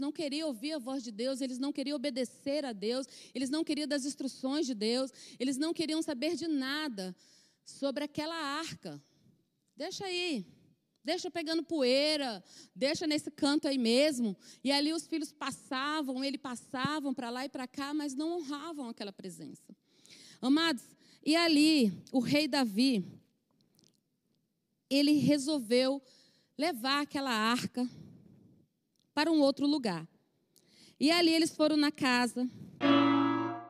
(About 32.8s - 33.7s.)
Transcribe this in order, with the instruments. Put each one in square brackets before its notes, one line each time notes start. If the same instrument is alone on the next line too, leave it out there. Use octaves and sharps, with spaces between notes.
[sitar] A#2 C#4 E4